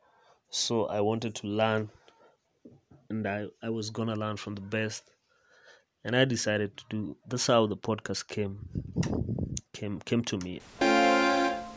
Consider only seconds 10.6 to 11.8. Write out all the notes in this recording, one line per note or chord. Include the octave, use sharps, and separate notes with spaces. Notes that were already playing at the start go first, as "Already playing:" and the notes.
A3 C#4 F4 C5 F5 G5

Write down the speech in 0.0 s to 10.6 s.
So I wanted to learn, and I, I was gonna learn from the best. And I decided to do. That's how the podcast came came came to me.